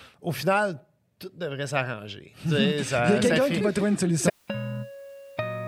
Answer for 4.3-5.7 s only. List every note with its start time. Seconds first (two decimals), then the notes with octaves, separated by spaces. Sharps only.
4.50 B2 G#3 C#5
5.39 A#2 F#3 D#5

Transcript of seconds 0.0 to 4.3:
au final, tout devrait s'arranger. Tu sais, ça- Il y a quelqu'un qui va trouver une solution.